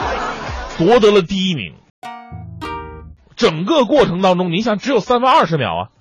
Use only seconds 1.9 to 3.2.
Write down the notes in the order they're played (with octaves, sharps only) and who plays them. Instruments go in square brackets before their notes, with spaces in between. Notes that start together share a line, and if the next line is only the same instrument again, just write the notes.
[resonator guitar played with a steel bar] A#3 F#5
[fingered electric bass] F2 A2 E3
[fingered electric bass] A1 D#2 [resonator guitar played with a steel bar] D#4 G4 A#4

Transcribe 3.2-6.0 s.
整个过程当中，你想只有三分二十秒啊，